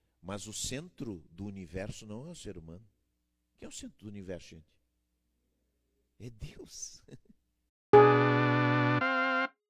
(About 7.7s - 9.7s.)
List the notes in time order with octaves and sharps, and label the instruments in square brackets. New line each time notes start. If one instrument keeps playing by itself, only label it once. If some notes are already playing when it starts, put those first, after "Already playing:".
[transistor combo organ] B2 D4 [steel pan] G#4
[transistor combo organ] C4 F5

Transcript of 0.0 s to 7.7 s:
mas o centro do universo não é o ser humano. Quem é o centro do universo, gente? É Deus.